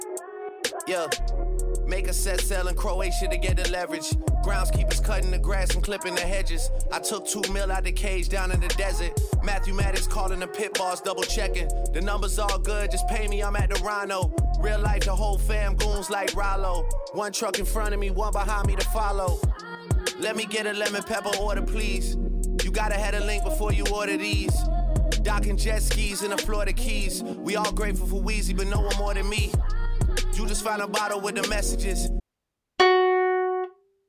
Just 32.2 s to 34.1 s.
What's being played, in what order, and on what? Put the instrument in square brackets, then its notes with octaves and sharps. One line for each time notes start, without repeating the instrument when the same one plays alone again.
[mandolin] F#4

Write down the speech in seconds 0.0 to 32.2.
Yeah. Make a set sell in Croatia to get the leverage. Groundskeepers cutting the grass and clipping the hedges. I took two mil out the cage down in the desert. Matthew Maddox calling the pit boss, double checking. The numbers all good, just pay me, I'm at the Rhino. Real life, the whole fam goons like Rollo. One truck in front of me, one behind me to follow. Let me get a lemon pepper order, please. You gotta have a link before you order these. Docking jet skis in the Florida Keys. We all grateful for Wheezy, but no one more than me. You just find a bottle with the messages.